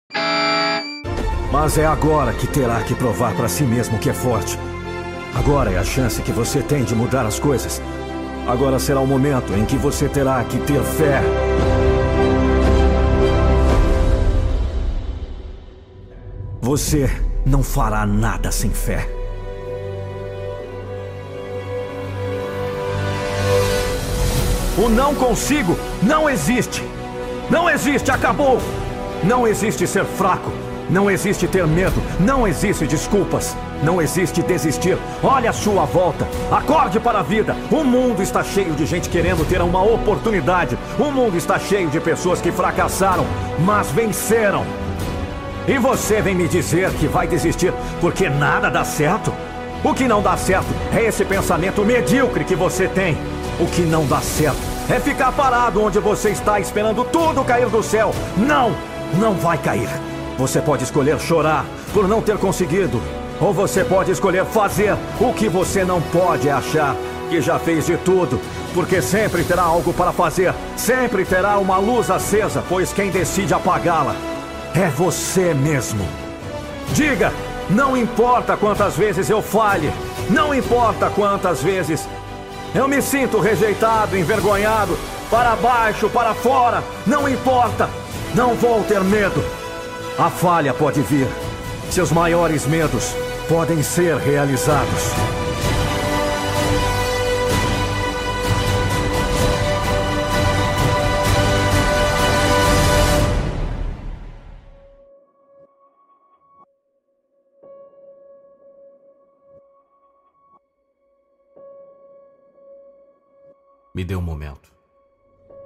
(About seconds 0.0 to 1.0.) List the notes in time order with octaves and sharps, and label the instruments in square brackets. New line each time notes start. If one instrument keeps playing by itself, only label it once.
[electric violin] D4 D7 [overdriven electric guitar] G#4 E5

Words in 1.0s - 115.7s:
Mas é agora que terá que provar para si mesmo que é forte. Agora é a chance que você tem de mudar as coisas. Agora será o momento em que você terá que ter fé. Você não fará nada sem fé. O não consigo não existe. Não existe, acabou. Não existe ser fraco. Não existe ter medo, não existe desculpas, não existe desistir. Olha a sua volta, acorde para a vida. O mundo está cheio de gente querendo ter uma oportunidade. O mundo está cheio de pessoas que fracassaram, mas venceram. E você vem me dizer que vai desistir porque nada dá certo? O que não dá certo é esse pensamento medíocre que você tem. O que não dá certo é ficar parado onde você está esperando tudo cair do céu. Não, não vai cair. Você pode escolher chorar por não ter conseguido. Ou você pode escolher fazer o que você não pode achar que já fez de tudo. Porque sempre terá algo para fazer. Sempre terá uma luz acesa, pois quem decide apagá-la é você mesmo. Diga, não importa quantas vezes eu falhe, não importa quantas vezes eu me sinto rejeitado, envergonhado, para baixo, para fora, não importa, não vou ter medo. A falha pode vir. Seus maiores medos podem ser realizados. Me dê um momento.